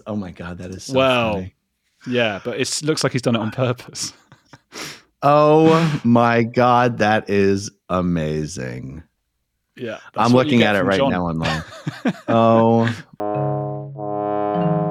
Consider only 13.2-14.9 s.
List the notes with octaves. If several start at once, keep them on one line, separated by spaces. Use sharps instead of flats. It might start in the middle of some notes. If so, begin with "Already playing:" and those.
Already playing: G#2
C#3
G#2
F3
D#3